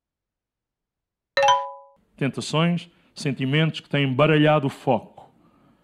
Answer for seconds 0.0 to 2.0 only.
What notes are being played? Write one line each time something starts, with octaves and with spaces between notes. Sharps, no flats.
C#5
G#5
B5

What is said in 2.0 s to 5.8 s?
tentações, sentimentos que têm baralhado o foco